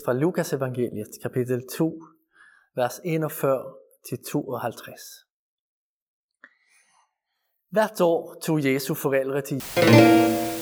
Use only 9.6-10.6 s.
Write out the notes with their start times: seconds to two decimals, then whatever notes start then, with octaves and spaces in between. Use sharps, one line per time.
9.77 F3
9.82 E3
9.87 A#2
9.93 D4
9.98 A#3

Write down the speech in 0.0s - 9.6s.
fra Lukas evangeliet, kapitel 2, vers 41-52. Hvert år tog Jesu forældre til